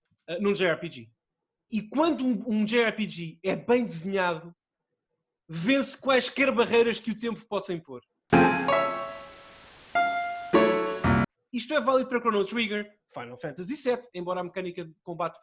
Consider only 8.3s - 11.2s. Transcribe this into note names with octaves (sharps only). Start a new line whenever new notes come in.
C#3 F3 A3 C4 G5 G#5
G#5
C#5 E5
F5
F#3 A3 E4 C#5
C2 A#2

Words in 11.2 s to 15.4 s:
Isto é válido para Chrono Trigger, Final Fantasy VII, embora a mecânica de combate de